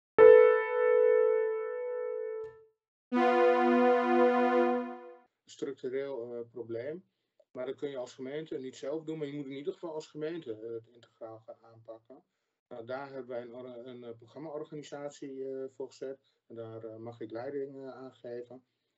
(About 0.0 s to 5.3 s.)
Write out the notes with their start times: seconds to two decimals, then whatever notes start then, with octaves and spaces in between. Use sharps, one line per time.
0.18 A4 B4
3.12 B3 F4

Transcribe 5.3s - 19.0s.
structureel probleem. Maar dat kun je als gemeente niet zelf doen, maar je moet in ieder geval als gemeente het integraal gaan aanpakken. Nou, daar hebben wij een, een eh, programmaorganisatie voor gezet. En daar mag ik leiding uh, aan geven.